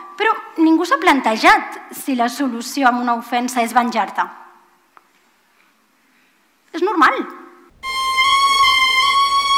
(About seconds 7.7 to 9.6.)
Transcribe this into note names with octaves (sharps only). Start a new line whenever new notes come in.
C6
C#6
C6
C#6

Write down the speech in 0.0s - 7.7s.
però ningú s'ha plantejat si la solució a una ofensa és venjar-te. És normal,